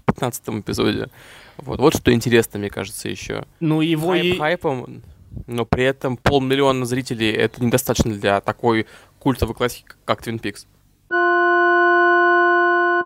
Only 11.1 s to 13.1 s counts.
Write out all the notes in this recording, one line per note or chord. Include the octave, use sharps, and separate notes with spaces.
F4 F#6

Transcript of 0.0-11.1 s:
15 эпизоде. Вот, вот что интересно, мне кажется, еще. Ну, его Хайп и... хайпом, но при этом полмиллиона зрителей это недостаточно для такой культовой классики, как Twin Peaks.